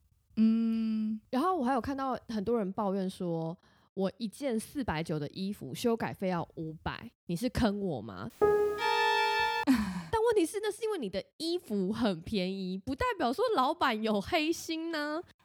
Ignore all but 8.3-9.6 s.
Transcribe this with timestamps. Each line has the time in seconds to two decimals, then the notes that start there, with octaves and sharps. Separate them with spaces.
8.42 G#4
8.78 A#4 A5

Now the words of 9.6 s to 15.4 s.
但问题是，那是因为你的衣服很便宜，不代表说老板有黑心呢、